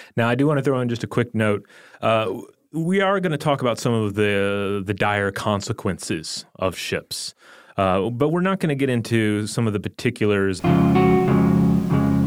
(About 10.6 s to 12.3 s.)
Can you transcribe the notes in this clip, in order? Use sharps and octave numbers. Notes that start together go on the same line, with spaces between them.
F2 C#3 F3 G#3 F4
F#4
F2 C#3 F3 G#3
F2 C#3 F3 G#3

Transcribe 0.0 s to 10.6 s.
Now, I do want to throw in just a quick note. Uh, we are going to talk about some of the the dire consequences of ships. Uh, but we're not going to get into some of the particulars.